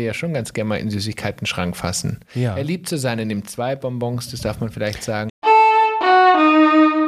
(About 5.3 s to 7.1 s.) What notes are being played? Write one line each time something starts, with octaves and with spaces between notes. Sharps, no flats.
A4
F#4
D#4